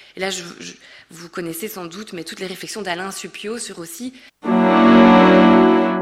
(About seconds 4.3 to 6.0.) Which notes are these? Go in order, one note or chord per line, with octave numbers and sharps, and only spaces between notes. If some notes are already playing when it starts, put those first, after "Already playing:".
F#3 A#3 C#4 D4 E4 F#4